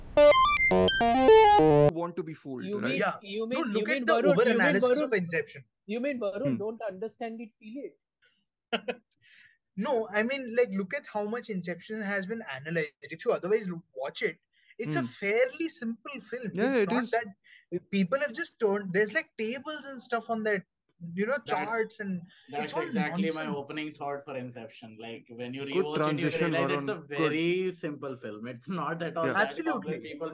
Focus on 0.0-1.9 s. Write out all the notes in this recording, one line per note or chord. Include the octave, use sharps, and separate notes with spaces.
D4
C6
D6
C7
F#2
G6
A#3
C4
A4
G#4
D#3
D3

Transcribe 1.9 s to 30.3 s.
want to be fooled You right mean Yeah. you no, mean look you at mean the Varun, over you mean analysis of Inception. you mean Varun Hmm. don't understand it, feel it. No, I mean, like, look at how much Inception has been analyzed. If you otherwise watch it, it's a Hmm. fairly simple film. Yeah, it's it not is. that people have just turned, there's like tables and stuff on that, you know charts that's, and that's exactly nonsense. my opening thought for inception like when you rewatch it you realize it's a very good. simple film it's not at all yeah. absolutely people